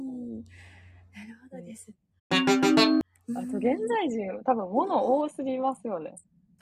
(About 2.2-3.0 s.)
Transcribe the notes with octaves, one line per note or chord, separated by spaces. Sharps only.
F#3 C4
G3
G3 D#4
A3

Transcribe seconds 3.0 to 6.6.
あと、うん現在人、多分物多すぎますよね。